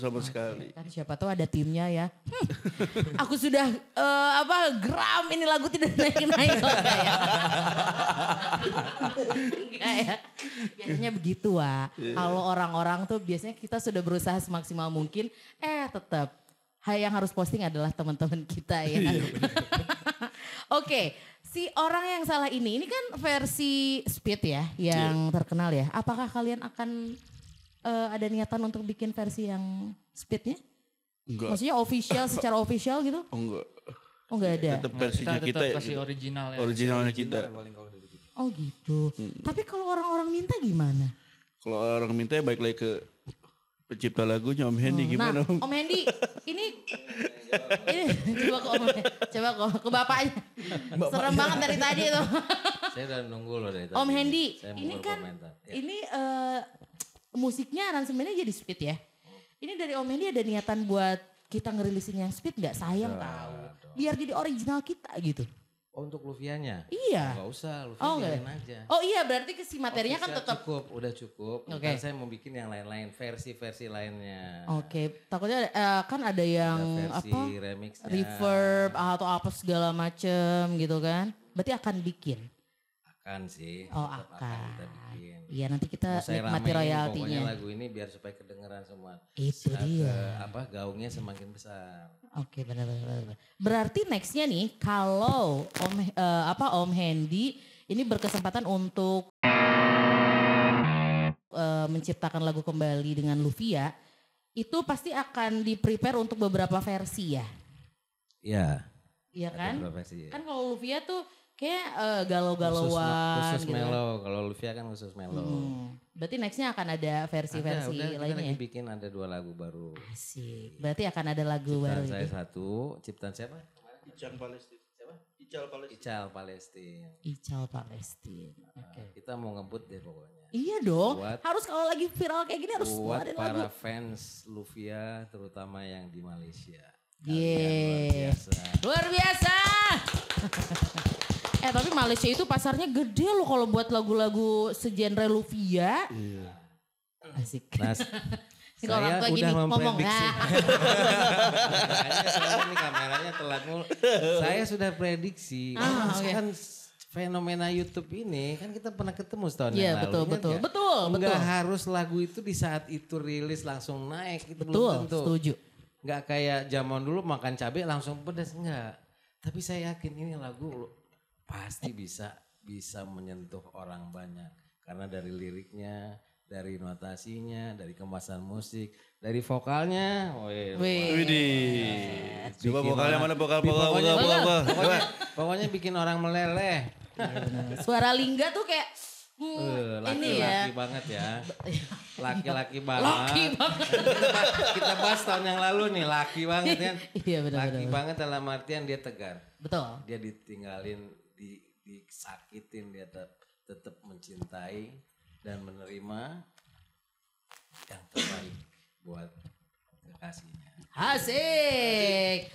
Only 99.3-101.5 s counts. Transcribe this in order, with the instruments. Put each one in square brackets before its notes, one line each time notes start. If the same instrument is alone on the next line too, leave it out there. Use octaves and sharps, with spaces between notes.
[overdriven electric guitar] B2 A#3 [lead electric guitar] D#5
[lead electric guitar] D#2